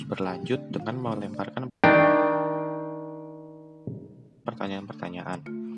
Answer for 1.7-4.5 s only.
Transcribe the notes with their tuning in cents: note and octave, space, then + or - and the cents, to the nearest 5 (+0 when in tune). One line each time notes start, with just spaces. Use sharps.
D#3 +25 D4 +15 G5 +0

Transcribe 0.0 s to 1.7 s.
berlanjut dengan melemparkan